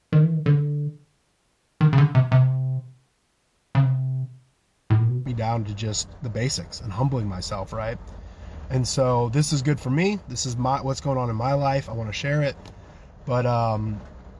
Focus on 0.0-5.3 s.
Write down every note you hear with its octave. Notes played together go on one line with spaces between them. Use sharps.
D#3
E3
D#3
D3
D#3
C#3
D3
C3
C3
C#3
C3
A2
A#2
B2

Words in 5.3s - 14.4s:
me down to just the basics and humbling myself. Right? And so this is good for me. This is my what's going on in my life. I want to share it. But um,